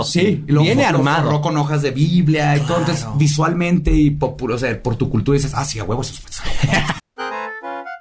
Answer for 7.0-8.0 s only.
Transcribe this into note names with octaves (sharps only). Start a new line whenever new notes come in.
C4 G#4 A#4 G5 F#6 G6
A3 B4 C5 G#5 A#5
A4
C#4 F4 B4
F5 F#5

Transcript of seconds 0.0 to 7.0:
Sí, lo viene lo armado. forró con hojas de Biblia y todo. Entonces, visualmente y por, o sea, por tu cultura dices, ah, sí, a huevos.